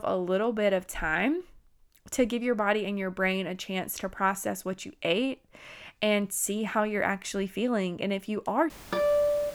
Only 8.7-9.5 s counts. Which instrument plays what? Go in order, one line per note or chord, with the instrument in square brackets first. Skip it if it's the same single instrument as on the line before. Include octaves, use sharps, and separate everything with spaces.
[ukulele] D5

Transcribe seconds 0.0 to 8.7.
a little bit of time to give your body and your brain a chance to process what you ate and see how you're actually feeling. And if you are